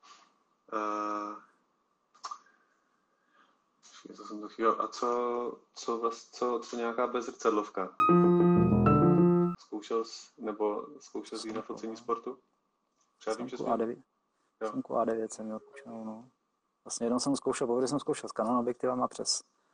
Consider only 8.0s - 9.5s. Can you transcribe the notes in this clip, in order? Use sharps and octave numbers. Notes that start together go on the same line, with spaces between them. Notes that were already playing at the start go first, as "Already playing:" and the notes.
Already playing: D#6
F3
F3
F3
E1
E1
D3 E6
F3
F3